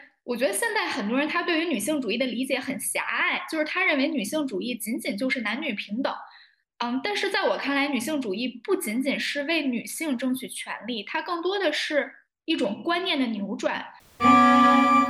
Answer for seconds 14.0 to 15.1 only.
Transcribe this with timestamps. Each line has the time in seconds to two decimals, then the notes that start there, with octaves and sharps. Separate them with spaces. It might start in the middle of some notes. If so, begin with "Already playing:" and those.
14.20 B3 C#4 D6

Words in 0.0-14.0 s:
我觉得现在很多人他对于女性主义的理解很狭隘，就是他认为女性主义仅仅就是男女平等。嗯，但是在我看来，女性主义不仅仅是为女性争取权利，它更多的是一种观念的扭转，